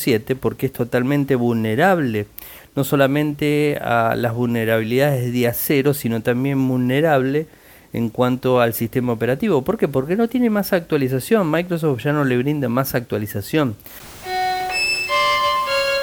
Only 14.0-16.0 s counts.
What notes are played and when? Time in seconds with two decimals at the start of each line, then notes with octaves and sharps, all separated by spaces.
14.25 F#4
14.72 E7
15.09 D5 C6
15.67 C#5 F6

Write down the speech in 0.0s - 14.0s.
7 porque es totalmente vulnerable, no solamente a las vulnerabilidades de día cero, sino también vulnerable en cuanto al sistema operativo. ¿Por qué? Porque no tiene más actualización. Microsoft ya no le brinda más actualización.